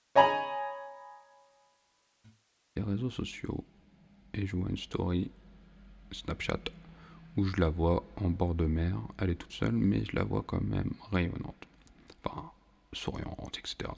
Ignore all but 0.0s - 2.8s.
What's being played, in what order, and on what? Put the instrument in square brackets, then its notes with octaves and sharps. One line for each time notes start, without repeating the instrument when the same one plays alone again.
[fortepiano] C#5 D#5 G#5 A#5 B5